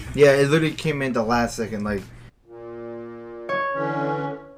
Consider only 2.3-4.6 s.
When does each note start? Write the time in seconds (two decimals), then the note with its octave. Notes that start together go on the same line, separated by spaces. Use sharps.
2.45 A#2
3.49 C#5
3.74 D3 E3 C#4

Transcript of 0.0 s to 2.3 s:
Yeah, it literally came in the last second, like